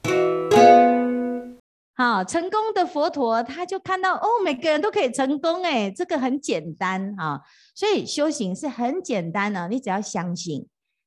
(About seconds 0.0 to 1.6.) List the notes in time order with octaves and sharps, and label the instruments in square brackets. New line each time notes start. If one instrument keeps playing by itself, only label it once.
[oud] E3 F#4
B3 F4 G#4